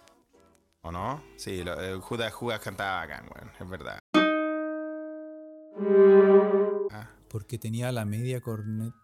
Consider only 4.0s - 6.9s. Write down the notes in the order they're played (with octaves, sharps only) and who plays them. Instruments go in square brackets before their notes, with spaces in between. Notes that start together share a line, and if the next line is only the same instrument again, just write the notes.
[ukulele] D#4
[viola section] G3 G#3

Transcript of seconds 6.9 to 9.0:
¿ah? Porque tenía la media cornet.